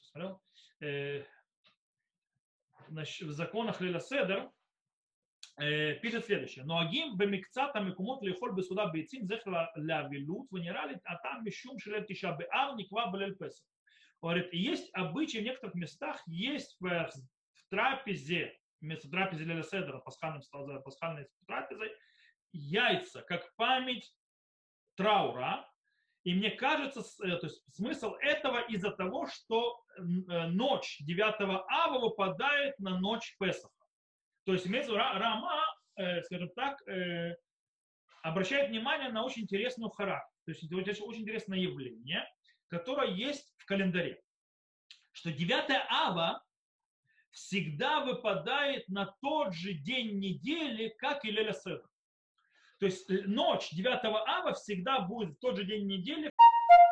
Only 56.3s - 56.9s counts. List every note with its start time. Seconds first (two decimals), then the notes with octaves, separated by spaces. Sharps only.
56.39 A#5
56.69 F5